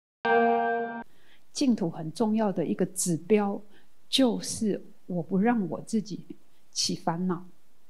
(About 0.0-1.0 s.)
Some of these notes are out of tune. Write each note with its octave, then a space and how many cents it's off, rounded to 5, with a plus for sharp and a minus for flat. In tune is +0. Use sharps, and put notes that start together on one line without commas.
A#3 +0 G5 +5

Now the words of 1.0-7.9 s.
净土很重要的一个指标，就是我不让我自己起烦恼，